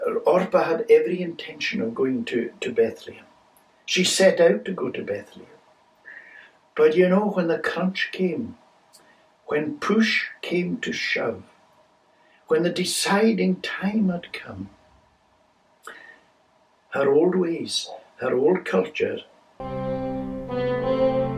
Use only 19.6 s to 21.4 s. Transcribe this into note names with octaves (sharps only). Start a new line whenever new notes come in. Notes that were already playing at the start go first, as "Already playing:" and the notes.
Already playing: C3 G3 C4
C3 F#3 A3 B3
C4